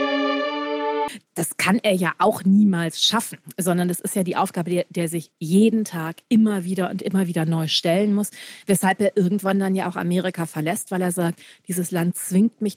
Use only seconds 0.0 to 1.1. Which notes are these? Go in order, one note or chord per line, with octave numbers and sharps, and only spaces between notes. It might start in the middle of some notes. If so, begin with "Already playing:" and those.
Already playing: C#4 G#4 D5
D4 A4